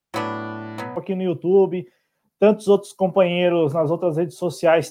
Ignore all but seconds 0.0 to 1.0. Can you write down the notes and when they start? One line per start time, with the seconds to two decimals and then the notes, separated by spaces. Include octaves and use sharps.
0.14 A2 F#3 B3 D4
0.78 B2 F#3 B3